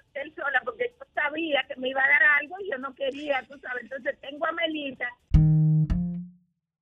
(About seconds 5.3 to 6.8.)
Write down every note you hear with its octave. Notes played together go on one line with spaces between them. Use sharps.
D#3
F3